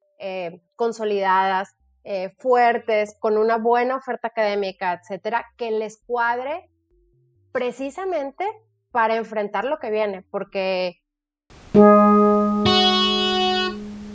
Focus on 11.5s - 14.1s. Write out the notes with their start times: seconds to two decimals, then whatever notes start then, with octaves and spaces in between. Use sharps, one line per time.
11.75 G#3 G#4
12.66 F#4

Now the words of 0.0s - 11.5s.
eh, consolidadas, eh, fuertes, con una buena oferta académica, etcétera, que les cuadre precisamente para enfrentar lo que viene, porque